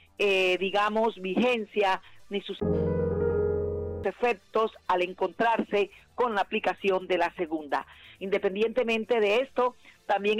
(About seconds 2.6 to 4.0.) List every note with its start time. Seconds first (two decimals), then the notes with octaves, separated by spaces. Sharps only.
2.61 F1 F2 D#3 G#4
2.73 A#4
2.86 B4
2.99 A#4
3.11 G#4
3.20 A#4
3.30 G#4